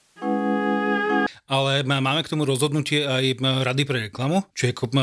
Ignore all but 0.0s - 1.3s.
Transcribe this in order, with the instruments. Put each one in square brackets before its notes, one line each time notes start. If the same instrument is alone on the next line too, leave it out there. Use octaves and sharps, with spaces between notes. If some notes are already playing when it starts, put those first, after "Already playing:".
[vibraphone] G#3 C#4 E4 B4 F#5 [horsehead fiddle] G#4
[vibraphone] G#3 C#4 E4 B4 F#5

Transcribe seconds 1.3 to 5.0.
ale máme k tomu rozhodnutie aj Rady pre reklamu, čo je